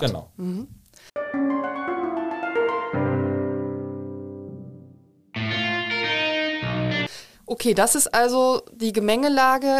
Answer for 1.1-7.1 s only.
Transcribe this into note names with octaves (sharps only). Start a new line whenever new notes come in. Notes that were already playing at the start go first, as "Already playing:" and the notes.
D5
C#4
C6
F#5
C#6
F4
E4
A5
A5
F5
A#4
C6
G2 C3 G3
A2
F4
A#4
D#4
B1
D4